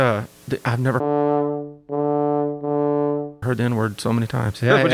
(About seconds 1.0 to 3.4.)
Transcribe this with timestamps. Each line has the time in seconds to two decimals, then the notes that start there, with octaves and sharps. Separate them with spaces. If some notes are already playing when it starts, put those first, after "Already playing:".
Already playing: D3
1.90 D3
2.62 D3